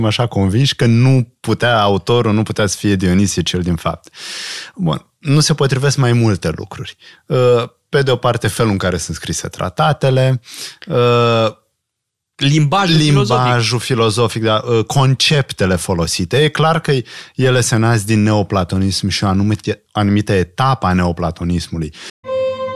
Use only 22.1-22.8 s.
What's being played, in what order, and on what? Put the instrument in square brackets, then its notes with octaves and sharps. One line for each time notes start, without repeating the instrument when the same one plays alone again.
[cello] C5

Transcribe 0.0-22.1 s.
așa convinși că nu putea autorul, nu putea să fie Dionisie cel din fapt. Bun, nu se potrivesc mai multe lucruri. Uh, pe de o parte, felul în care sunt scrise tratatele, uh, limbajul, limbajul filozofic, filozofic da, uh, conceptele folosite. E clar că ele se nasc din neoplatonism și o anumită, anumită etapă a neoplatonismului.